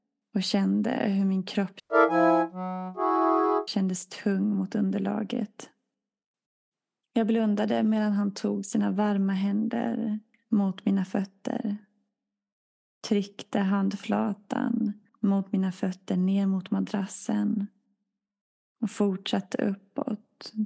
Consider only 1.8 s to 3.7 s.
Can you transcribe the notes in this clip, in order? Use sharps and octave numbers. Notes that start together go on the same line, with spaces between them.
E4 A4 A#4 D5 E5 F5
F3 E4 G#5
F#3
E4 F#4 G#4